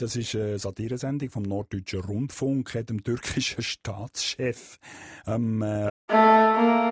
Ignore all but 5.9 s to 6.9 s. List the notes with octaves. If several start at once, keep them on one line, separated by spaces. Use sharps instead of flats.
A3
A#3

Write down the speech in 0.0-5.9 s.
das ist eine Satiresendung vom Norddeutschen Rundfunk, hat dem türkischen Staatschef ähm, äh,